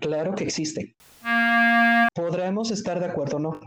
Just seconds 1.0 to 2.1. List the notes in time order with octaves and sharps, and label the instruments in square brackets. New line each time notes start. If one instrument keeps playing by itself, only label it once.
[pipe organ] A#3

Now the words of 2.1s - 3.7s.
Podremos estar de acuerdo o no.